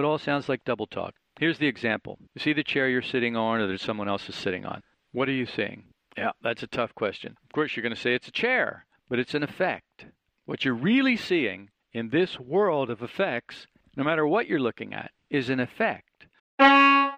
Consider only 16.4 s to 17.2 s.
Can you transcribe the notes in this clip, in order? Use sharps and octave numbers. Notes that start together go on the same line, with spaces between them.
C#4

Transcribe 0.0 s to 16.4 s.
it all sounds like double talk. Here's the example. You see the chair you're sitting on or that someone else is sitting on. What are you seeing? Yeah, that's a tough question. Of course, you're going to say it's a chair, but it's an effect. What you're really seeing in this world of effects, no matter what you're looking at, is an effect.